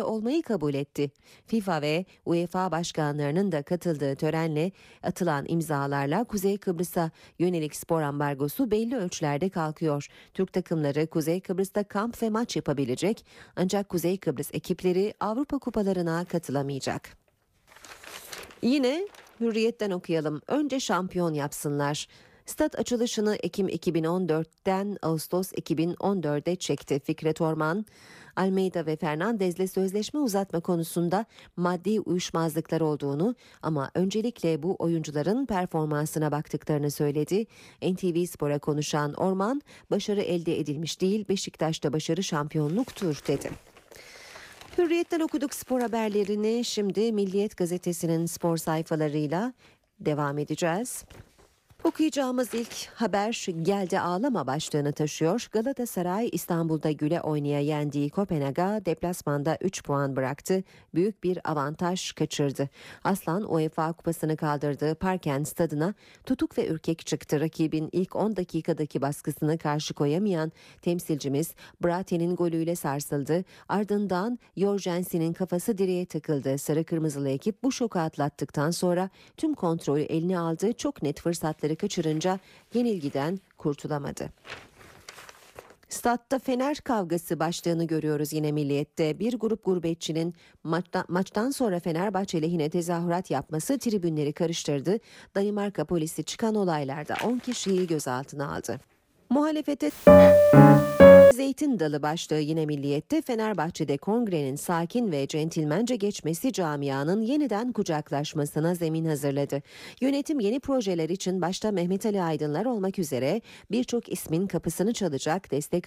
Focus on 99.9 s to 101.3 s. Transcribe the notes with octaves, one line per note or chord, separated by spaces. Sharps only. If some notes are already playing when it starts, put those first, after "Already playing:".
F#2 D5
D3 G#3 C#4
F#2 C#5